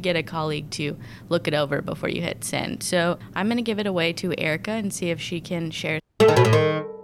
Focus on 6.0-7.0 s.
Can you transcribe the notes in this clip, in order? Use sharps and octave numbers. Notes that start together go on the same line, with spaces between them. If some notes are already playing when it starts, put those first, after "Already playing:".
A3
D#3
B2
A2
D#3